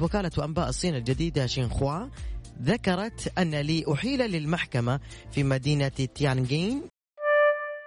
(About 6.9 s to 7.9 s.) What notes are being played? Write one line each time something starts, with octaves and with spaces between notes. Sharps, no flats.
D5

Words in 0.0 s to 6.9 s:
وكالة أنباء الصين الجديدة شينخوا ذكرت أن لي أحيل للمحكمة في مدينة تيانجين